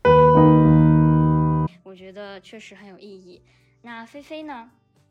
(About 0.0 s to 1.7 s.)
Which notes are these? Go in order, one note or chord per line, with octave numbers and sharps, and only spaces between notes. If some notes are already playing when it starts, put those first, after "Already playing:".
D#2 B4
D#3 A#3 D#4
D#2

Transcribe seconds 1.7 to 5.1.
我觉得确实很有意义。那菲菲呢？